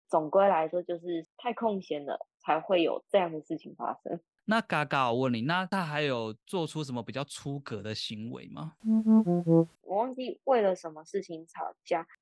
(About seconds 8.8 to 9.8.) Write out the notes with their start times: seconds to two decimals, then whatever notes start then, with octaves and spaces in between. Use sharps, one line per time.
8.84 A3
9.04 A3
9.25 F3
9.45 E3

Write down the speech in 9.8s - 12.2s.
我忘记为了什么事情吵架。